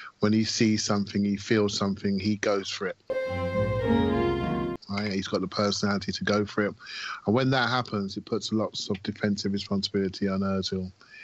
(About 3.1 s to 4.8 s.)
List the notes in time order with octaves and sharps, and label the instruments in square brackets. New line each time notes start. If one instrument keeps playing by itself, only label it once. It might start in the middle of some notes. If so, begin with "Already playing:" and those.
Already playing: [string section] C5
F#2 F3 C4
A#1 G#2 F3
F2 C#3 G#3 A#3 C#4 A#4
C2 C3 F#3 F4
C#2 C3 D#3 F#3 A#3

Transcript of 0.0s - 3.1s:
When he sees something, he feels something, he goes for it.